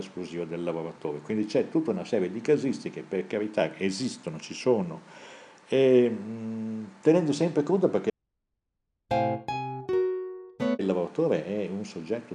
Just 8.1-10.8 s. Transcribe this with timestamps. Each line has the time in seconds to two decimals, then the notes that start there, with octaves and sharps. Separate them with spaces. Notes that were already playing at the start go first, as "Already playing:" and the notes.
9.11 A2 C3 C5 F5 G5 G#5
9.48 C3 G#5
9.89 F#4 A#4
10.60 A3 B3 B4 C#5